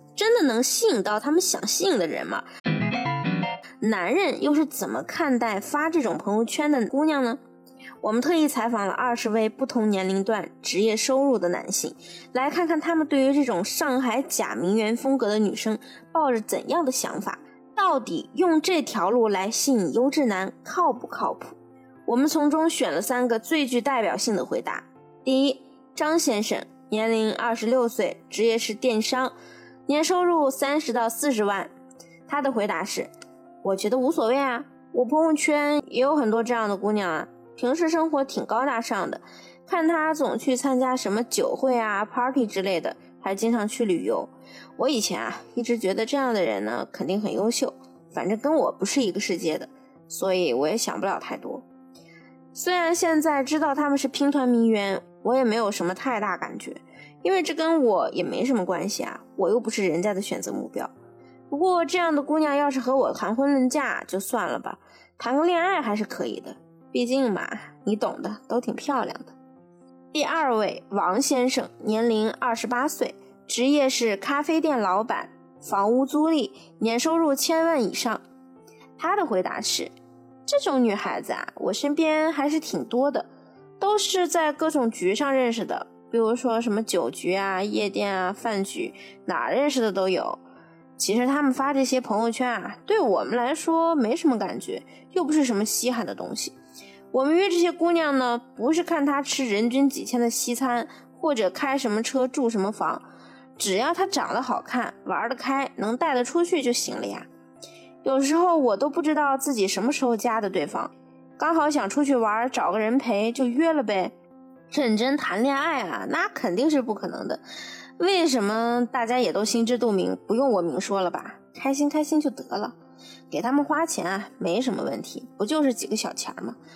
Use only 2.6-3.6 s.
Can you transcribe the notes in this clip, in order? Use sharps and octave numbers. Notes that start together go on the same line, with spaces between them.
D#3 E3 G#3 B3 C4 F4
B2 E3 G#3 E4 G4 G#4
A#3 C4 F4 C5 F5 F#5
C#3 E4 A4 F5 B5
E3 F#3 G3 B3 C#4 D4
C5 D5 F5 F#5 A#5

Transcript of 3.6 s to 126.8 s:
男人又是怎么看待发这种朋友圈的姑娘呢？我们特意采访了二十位不同年龄段、职业收入的男性，来看看他们对于这种上海假名媛风格的女生抱着怎样的想法？到底用这条路来吸引优质男靠不靠谱？我们从中选了三个最具代表性的回答。第一，张先生，年龄二十六岁，职业是电商。年收入三十到四十万，他的回答是：我觉得无所谓啊，我朋友圈也有很多这样的姑娘啊，平时生活挺高大上的，看他总去参加什么酒会啊、party 之类的，还经常去旅游。我以前啊一直觉得这样的人呢肯定很优秀，反正跟我不是一个世界的，所以我也想不了太多。虽然现在知道他们是拼团名媛。我也没有什么太大感觉，因为这跟我也没什么关系啊，我又不是人家的选择目标。不过这样的姑娘要是和我谈婚论嫁就算了吧，谈个恋爱还是可以的，毕竟嘛，你懂的，都挺漂亮的。第二位王先生，年龄二十八岁，职业是咖啡店老板，房屋租赁，年收入千万以上。他的回答是：这种女孩子啊，我身边还是挺多的。都是在各种局上认识的，比如说什么酒局啊、夜店啊、饭局，哪认识的都有。其实他们发这些朋友圈啊，对我们来说没什么感觉，又不是什么稀罕的东西。我们约这些姑娘呢，不是看她吃人均几千的西餐，或者开什么车、住什么房，只要她长得好看、玩得开、能带得出去就行了呀。有时候我都不知道自己什么时候加的对方。刚好想出去玩，找个人陪，就约了呗。认真谈恋爱啊，那肯定是不可能的。为什么大家也都心知肚明？不用我明说了吧？开心开心就得了。给他们花钱啊，没什么问题，不就是几个小钱吗？